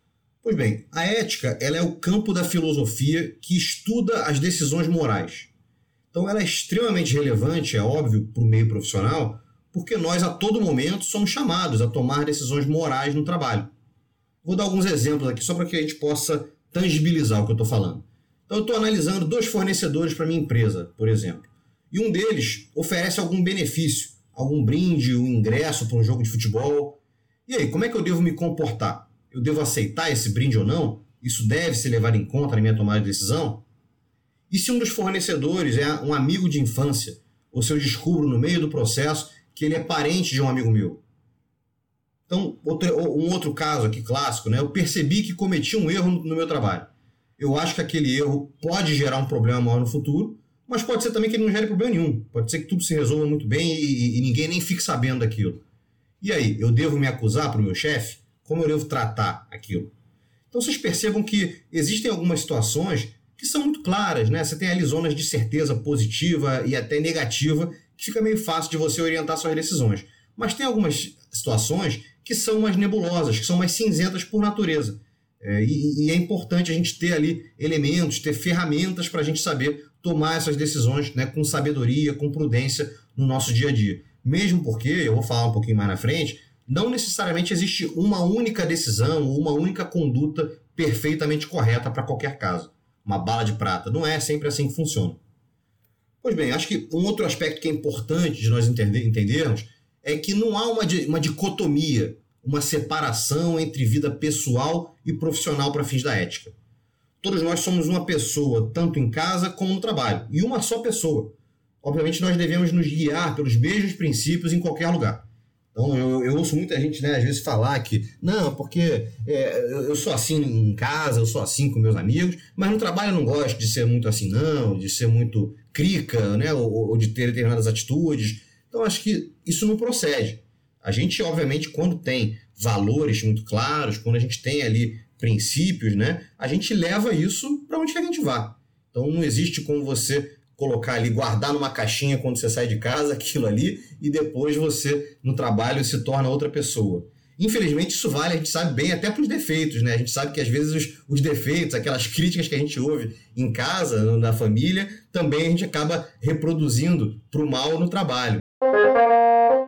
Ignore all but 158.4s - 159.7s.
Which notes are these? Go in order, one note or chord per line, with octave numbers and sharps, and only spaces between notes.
C4
G#3
C4
A#3
A#3
C4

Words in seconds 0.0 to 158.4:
Pois bem, a ética ela é o campo da filosofia que estuda as decisões morais. Então ela é extremamente relevante, é óbvio, para o meio profissional, porque nós a todo momento somos chamados a tomar decisões morais no trabalho. Vou dar alguns exemplos aqui só para que a gente possa tangibilizar o que eu estou falando. Então eu estou analisando dois fornecedores para minha empresa, por exemplo, e um deles oferece algum benefício, algum brinde, um ingresso para um jogo de futebol. E aí, como é que eu devo me comportar? Eu devo aceitar esse brinde ou não? Isso deve ser levado em conta na minha tomada de decisão? E se um dos fornecedores é um amigo de infância, ou se eu descubro no meio do processo que ele é parente de um amigo meu? Então, outro, um outro caso aqui clássico, né? Eu percebi que cometi um erro no, meu trabalho. Eu acho que aquele erro pode gerar um problema maior no futuro, mas pode ser também que ele não gere problema nenhum. Pode ser que tudo se resolva muito bem e, e ninguém nem fique sabendo daquilo. E aí, eu devo me acusar para o meu chefe? Como eu devo tratar aquilo? Então vocês percebam que existem algumas situações que são muito claras, né? Você tem ali zonas de certeza positiva e até negativa que fica meio fácil de você orientar suas decisões. Mas tem algumas situações que são mais nebulosas, que são mais cinzentas por natureza. É, e, e, é importante a gente ter ali elementos, ter ferramentas para a gente saber tomar essas decisões né, com sabedoria, com prudência no nosso dia a dia. Mesmo porque, eu vou falar um pouquinho mais na frente, não necessariamente existe uma única decisão ou uma única conduta perfeitamente correta para qualquer caso. Uma bala de prata. Não é sempre assim que funciona. Pois bem, acho que um outro aspecto que é importante de nós entender, entendermos é que não há uma, uma dicotomia, uma separação entre vida pessoal e profissional para fins da ética. Todos nós somos uma pessoa, tanto em casa como no trabalho, e uma só pessoa. Obviamente, nós devemos nos guiar pelos mesmos princípios em qualquer lugar. Então, eu, eu ouço muita gente, né, às vezes, falar que, não, porque é, eu sou assim em casa, eu sou assim com meus amigos, mas no trabalho eu não gosto de ser muito assim, não, de ser muito crica, né, ou, ou de ter determinadas atitudes. Então, acho que isso não procede. A gente, obviamente, quando tem valores muito claros, quando a gente tem ali princípios, né, a gente leva isso para onde que a gente vá. Então não existe como você colocar ali, guardar numa caixinha quando você sai de casa aquilo ali e depois você no trabalho se torna outra pessoa. Infelizmente, isso vale, a gente sabe bem, até para os defeitos, né? A gente sabe que às vezes os, os, defeitos, aquelas críticas que a gente ouve em casa, na família, também a gente acaba reproduzindo para o mal no trabalho.